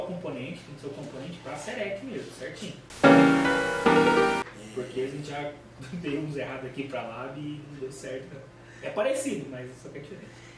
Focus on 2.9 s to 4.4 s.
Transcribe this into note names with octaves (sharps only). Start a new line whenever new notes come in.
C#3 E3 G3 A#3 C#4 C#5
B4
E3 G3 B3 D4 A#4
A#4
A#4
G4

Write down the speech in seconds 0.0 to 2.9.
componente, tem que ser o componente para Serec mesmo, certinho.